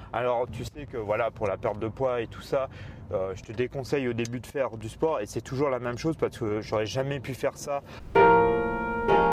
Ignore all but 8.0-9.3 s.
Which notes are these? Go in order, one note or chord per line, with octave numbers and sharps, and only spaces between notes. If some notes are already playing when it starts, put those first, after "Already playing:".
A2 F3 A#3 A#4
F3 G#3 C#4 A#4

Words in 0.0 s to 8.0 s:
Alors tu sais que voilà, pour la perte de poids et tout ça, je te déconseille au début de faire du sport et c'est toujours la même chose parce que j'aurais jamais pu faire ça